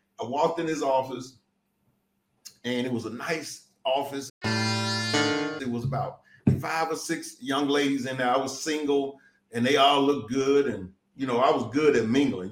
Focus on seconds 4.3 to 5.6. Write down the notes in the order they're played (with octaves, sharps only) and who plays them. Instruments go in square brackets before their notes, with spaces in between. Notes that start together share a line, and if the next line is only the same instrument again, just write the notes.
[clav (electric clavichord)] A2 [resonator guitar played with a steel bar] G3 [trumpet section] F4
[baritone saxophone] D3 [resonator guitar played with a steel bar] D#3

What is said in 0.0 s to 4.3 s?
I walked in his office and it was a nice office.